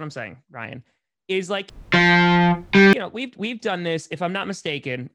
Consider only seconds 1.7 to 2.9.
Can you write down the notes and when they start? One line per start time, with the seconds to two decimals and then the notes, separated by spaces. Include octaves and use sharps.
1.94 F3
2.75 G3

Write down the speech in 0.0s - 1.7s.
what I'm saying, Ryan is like